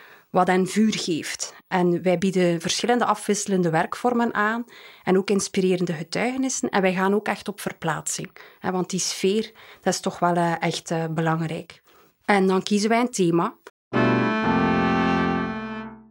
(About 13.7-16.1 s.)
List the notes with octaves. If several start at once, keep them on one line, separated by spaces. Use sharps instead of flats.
B2 G3 A3 D4 E4 F4
C2 F2 A#3 G4 A5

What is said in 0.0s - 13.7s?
wat hen vuur geeft. En wij bieden verschillende afwisselende werkvormen aan en ook inspirerende getuigenissen. En wij gaan ook echt op verplaatsing. Want die sfeer, dat is toch wel eh, echt eh, belangrijk. En dan kiezen wij een thema.